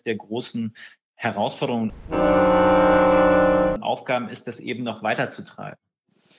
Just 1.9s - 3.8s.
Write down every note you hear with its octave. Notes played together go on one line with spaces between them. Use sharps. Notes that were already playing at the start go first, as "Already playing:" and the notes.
F#2 D#3 C4 D4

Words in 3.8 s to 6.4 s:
und Aufgaben ist, das eben noch weiterzutreiben.